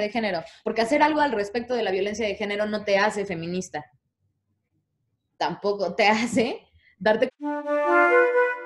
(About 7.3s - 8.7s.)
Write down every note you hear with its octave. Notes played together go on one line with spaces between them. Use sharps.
D4
D4
F4
B4
B4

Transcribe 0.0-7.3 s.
de género, porque hacer algo al respecto de la violencia de género no te hace feminista. Tampoco te hace darte